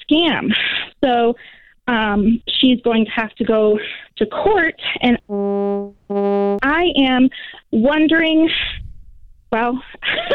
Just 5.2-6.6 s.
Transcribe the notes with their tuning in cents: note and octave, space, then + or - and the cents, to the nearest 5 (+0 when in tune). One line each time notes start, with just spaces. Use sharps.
G3 +40
G3 +40